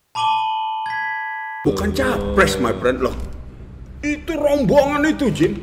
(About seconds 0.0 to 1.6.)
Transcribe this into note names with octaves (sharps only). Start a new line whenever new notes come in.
A5 B5 D6 D#7 F#7 G7
G#6 B6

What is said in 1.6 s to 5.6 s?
Bukan capres my friend loh. Itu rombongan itu Jim.